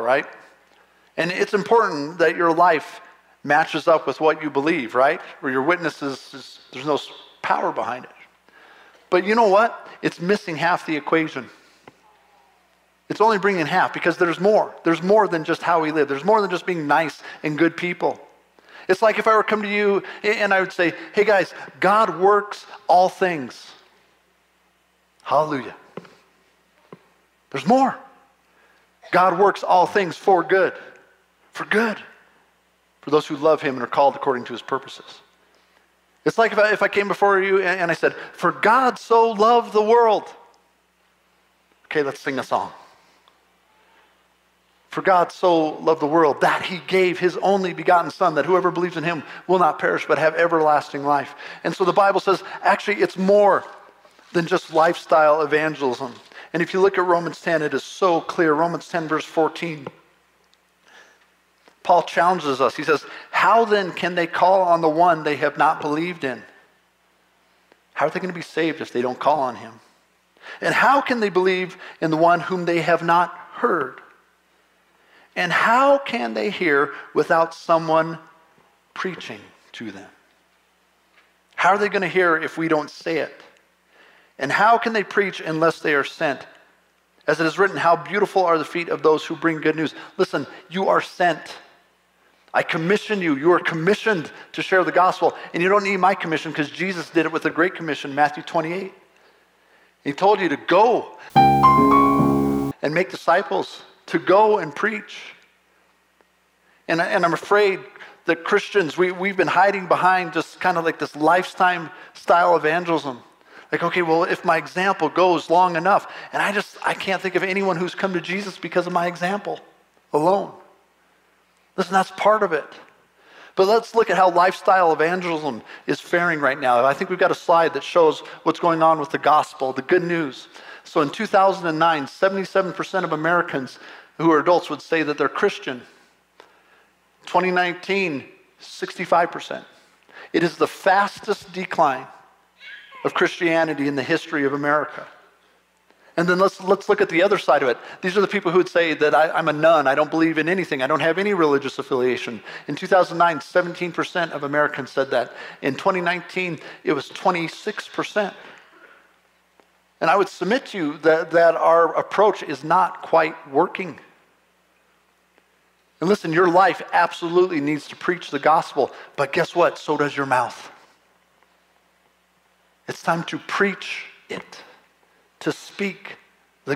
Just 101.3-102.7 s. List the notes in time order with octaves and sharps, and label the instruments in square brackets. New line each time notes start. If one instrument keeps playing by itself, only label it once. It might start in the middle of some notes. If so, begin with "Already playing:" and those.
[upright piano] C#2 [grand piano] G5
[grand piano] C6
[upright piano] C#3
[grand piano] C#6
[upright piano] C#2